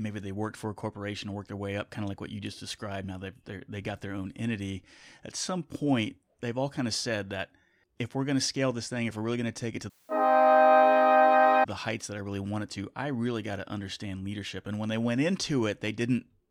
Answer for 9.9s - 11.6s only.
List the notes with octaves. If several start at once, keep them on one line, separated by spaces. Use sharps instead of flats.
C4 D#4 G#4 D#5 G5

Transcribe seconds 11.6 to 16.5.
the heights that I really want it to, I really got to understand leadership. And when they went into it, they didn't